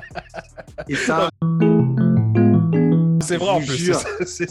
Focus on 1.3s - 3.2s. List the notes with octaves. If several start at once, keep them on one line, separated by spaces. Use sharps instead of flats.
E3
A3 E4 G#4
C3
F3 A3
A2
G#3 B3 F4
E3
B3 D4 G#4
E3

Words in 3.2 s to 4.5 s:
c'est vrai en plus. c'est